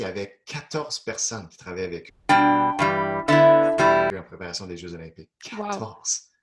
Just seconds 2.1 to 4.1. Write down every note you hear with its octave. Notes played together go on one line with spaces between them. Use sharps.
B2 G3 D4 G5
G2 E3 G3
D3 B3 E4 E5
E2 B2 G3 E4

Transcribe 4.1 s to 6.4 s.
eux en préparation des Jeux olympiques. 14.